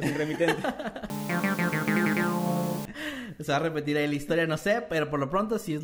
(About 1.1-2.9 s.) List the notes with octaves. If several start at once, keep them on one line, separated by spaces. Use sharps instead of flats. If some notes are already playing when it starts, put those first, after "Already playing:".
Already playing: D3 G#3
D2 F3
G3
D2 F3
D#3
D#3 G#3
F3
D#3
D3 F3
D2